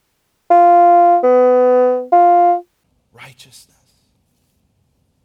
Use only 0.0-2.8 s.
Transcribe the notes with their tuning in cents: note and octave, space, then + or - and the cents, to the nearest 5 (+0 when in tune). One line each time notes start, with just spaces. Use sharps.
F4 -5
B3 +25
F4 +5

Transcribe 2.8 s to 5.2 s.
righteousness.